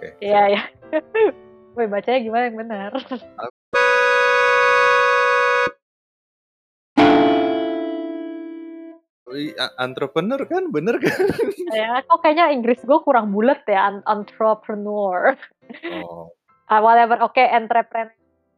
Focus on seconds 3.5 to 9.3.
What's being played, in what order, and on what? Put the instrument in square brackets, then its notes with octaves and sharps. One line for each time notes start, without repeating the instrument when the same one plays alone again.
[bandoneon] B4 C#5 C#6 D#6
[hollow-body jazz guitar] C#4 D4 E4 F4 A4 G5